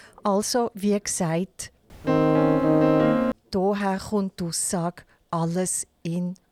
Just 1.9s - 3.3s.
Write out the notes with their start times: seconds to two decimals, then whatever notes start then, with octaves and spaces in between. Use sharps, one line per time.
2.06 D#3 C4
2.35 C#4
2.62 D#3 D#4
2.81 C4
3.00 A#3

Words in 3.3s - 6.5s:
daher kommt die Aussage, alles in